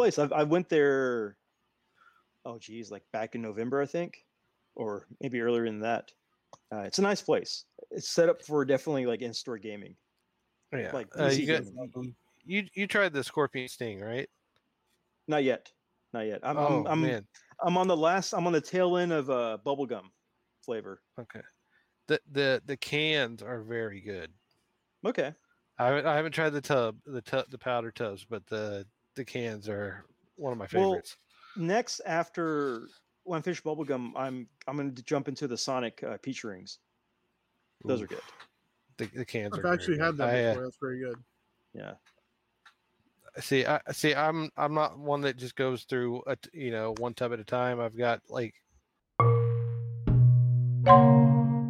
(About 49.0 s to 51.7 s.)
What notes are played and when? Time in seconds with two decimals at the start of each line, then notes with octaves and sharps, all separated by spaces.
49.20 A#2
50.07 B2
50.86 C#3 A#3 C#5 F#5 C6